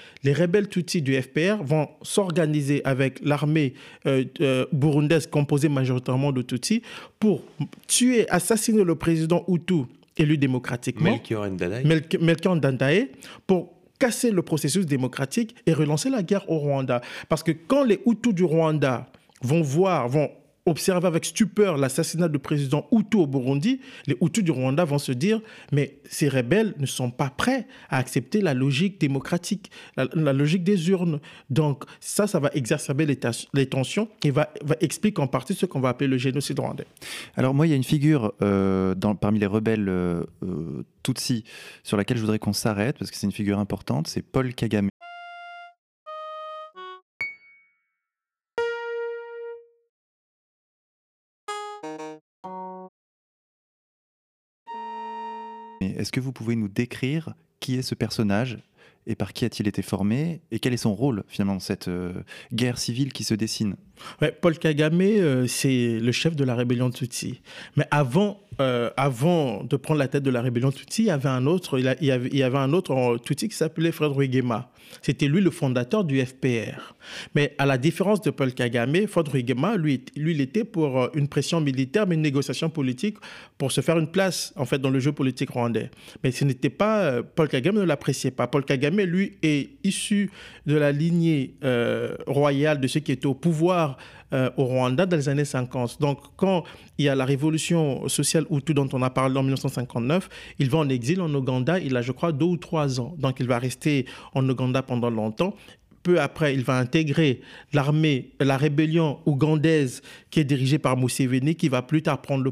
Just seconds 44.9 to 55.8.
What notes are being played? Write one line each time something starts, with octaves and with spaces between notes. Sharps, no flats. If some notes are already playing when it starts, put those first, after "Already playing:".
F5
D#5
F#4
C#7
A#4
G#4
D#3
D#3
F#3
A3 A#5